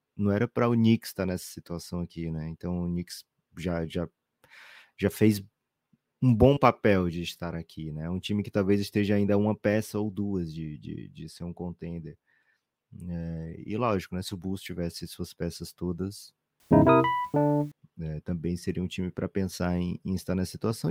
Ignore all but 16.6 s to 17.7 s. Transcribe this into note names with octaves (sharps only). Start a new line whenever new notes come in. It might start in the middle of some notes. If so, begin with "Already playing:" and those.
E2 G#2 C#3 D#4 E4
C3 E4 A#4 D#6
B5
D3 D4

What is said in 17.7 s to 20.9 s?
é, também seria um time para pensar em, em, estar nessa situação.